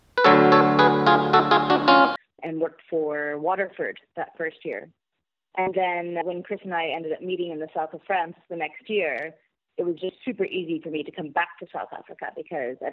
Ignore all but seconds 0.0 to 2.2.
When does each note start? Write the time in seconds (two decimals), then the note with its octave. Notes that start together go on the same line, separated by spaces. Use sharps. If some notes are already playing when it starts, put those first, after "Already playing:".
0.18 B4
0.24 D2 D3 F#3 A4 C#5
0.52 A4 C#5
0.79 G#4 B4
1.07 F4 G#4
1.33 F#4 A4
1.51 F4 G#4
1.70 D4 F#4
1.88 C#4 F4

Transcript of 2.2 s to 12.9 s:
and worked for Waterford that first year. And then when Chris and I ended up meeting in the south of France the next year, it was just super easy for me to come back to South Africa because I'd